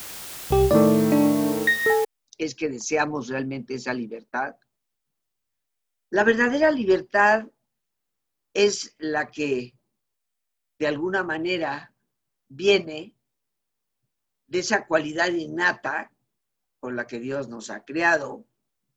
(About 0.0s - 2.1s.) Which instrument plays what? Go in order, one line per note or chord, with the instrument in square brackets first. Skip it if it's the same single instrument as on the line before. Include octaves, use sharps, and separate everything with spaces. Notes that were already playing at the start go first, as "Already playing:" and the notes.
[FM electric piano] C2 G4
[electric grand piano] A2 D#3 A3 [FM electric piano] D5
[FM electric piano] D4
A#6
[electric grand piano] A4 G#5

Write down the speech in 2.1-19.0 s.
es que deseamos realmente esa libertad? La verdadera libertad es la que de alguna manera viene de esa cualidad innata con la que Dios nos ha creado,